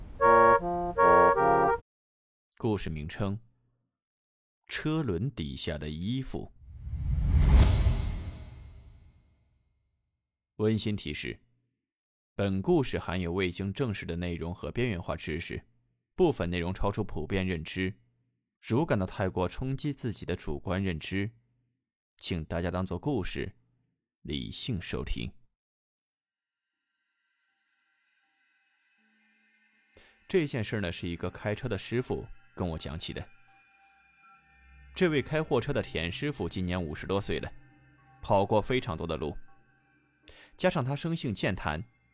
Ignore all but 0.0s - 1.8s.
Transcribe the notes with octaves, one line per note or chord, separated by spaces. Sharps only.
A#2 A#4 C#5
F3
F2 A#4 C#5
C#3 F3 G4 A#4
A#4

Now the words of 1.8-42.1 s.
故事名称：车轮底下的衣服。温馨提示：本故事含有未经证实的内容和边缘化知识，部分内容超出普遍认知。如感到太过冲击自己的主观认知，请大家当做故事，理性收听。这件事呢，是一个开车的师傅。跟我讲起的，这位开货车的田师傅今年五十多岁了，跑过非常多的路，加上他生性健谈，